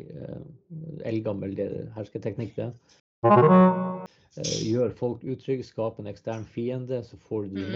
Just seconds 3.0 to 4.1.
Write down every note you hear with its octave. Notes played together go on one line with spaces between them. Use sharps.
A#2
G#3
B2
D#3
F#3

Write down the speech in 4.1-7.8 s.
Eh, gjør folk utrygge, skape en ekstern fiende, så får du dem mm.